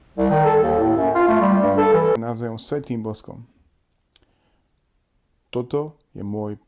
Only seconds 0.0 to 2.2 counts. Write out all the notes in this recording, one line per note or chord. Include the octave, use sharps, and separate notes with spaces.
C2
D#3
A4
D#2
A2
F#2
F4
A3
G3
G2
A4
E3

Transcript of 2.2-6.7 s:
navzájom svetým boskom. Toto je môj